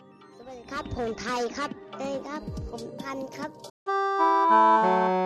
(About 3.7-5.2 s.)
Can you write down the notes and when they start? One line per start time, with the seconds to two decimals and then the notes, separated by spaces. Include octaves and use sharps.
3.87 G4
4.19 E4
4.50 A3
4.82 F#3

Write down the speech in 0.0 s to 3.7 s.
ครับผมไทยครับเอ้ยครับ ผมทันครับ